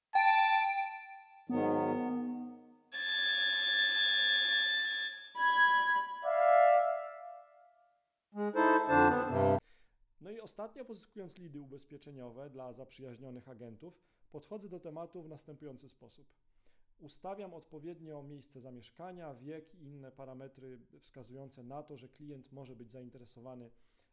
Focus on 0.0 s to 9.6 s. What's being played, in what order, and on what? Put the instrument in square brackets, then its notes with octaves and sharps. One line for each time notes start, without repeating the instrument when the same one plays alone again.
[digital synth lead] G5 [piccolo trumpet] A5
[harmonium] G#2 D#3 F#3 [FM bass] B3
[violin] G#6 A6
[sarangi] B5 [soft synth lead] G#6
[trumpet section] D5 E5 F5
[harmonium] G#3
D#4 E4 A4 C5
F2 D3 D4 C5 A5
B3
G2 C3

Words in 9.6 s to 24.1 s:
No i ostatnio, pozyskując lidy ubezpieczeniowe dla zaprzyjaźnionych agentów, podchodzę do tematu w następujący sposób. Ustawiam odpowiednio miejsce zamieszkania, wiek i inne parametry wskazujące na to, że klient może być zainteresowany